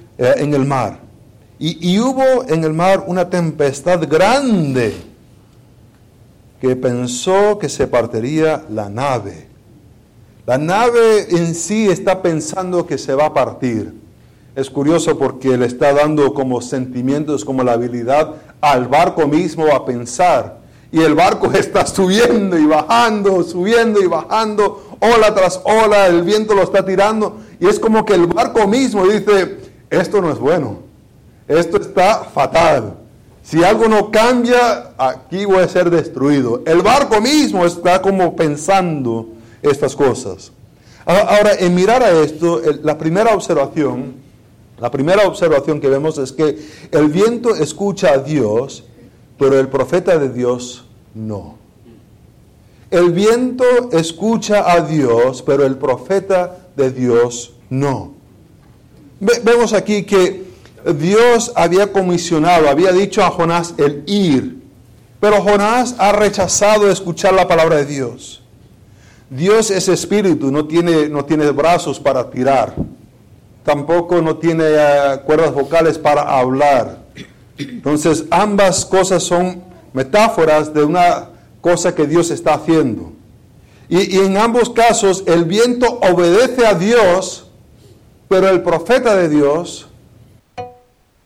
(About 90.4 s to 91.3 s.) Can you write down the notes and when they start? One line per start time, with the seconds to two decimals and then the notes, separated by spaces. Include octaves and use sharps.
90.58 B3